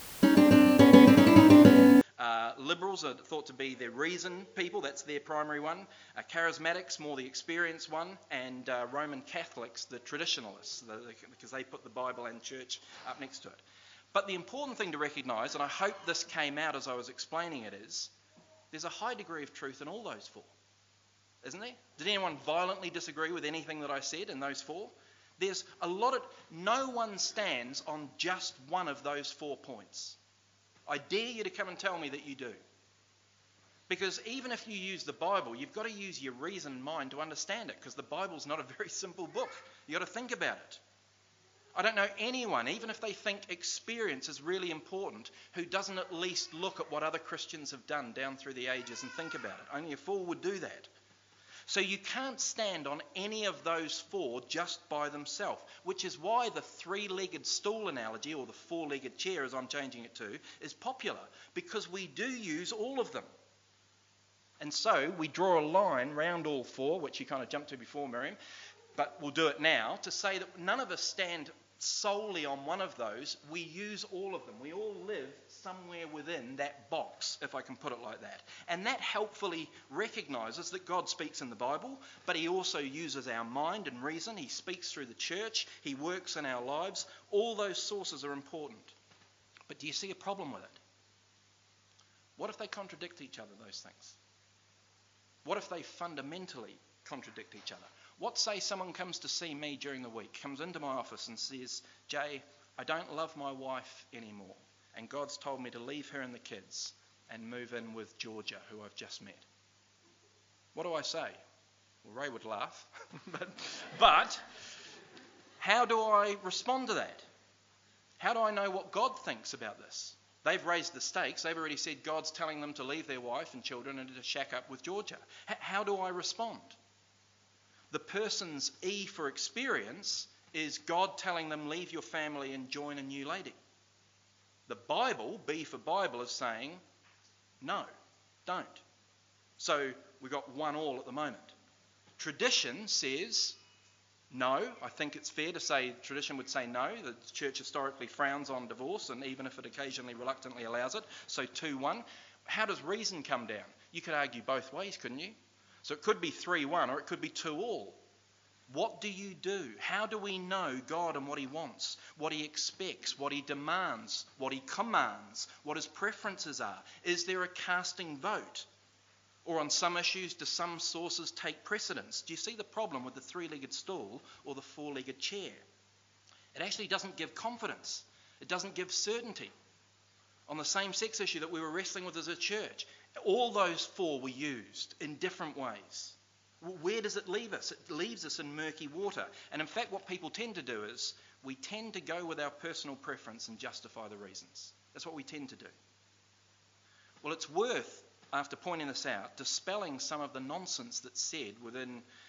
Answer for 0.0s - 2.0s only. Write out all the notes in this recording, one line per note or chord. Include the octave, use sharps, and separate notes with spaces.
C#4 D#4
C4 D4
C4 D4
B3 C#4
B3 C#4
C4 D4
C#4 D#4
D4 E4
C#4 D#4
C4 D4
B3 C#4